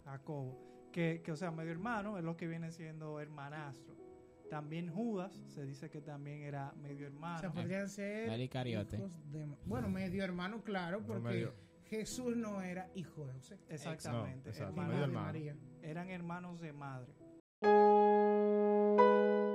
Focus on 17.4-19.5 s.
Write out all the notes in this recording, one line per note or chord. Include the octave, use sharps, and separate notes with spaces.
G#3 G#4 G#5
B4 B5